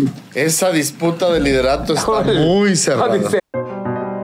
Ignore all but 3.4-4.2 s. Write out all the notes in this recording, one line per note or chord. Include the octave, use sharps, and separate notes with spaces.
B2 C5
G3
B2
D#5
G3